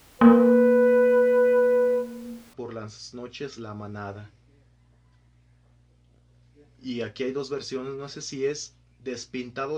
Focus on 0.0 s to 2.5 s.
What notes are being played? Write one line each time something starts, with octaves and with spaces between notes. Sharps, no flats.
A#3 B4